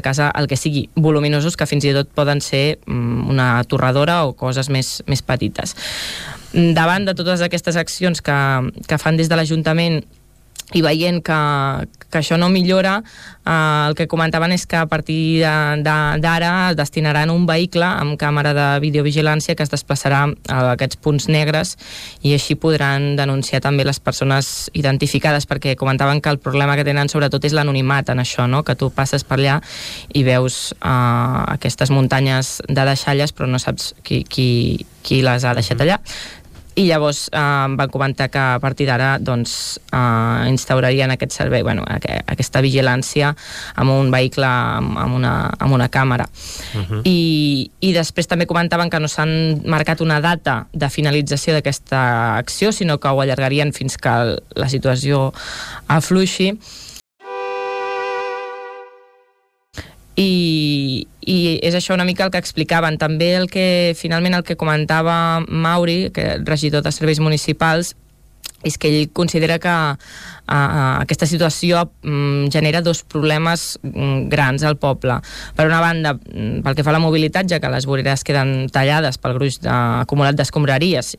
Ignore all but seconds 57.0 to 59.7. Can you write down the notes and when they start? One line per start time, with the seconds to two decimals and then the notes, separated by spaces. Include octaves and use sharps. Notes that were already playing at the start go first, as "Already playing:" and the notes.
57.24 G4 B4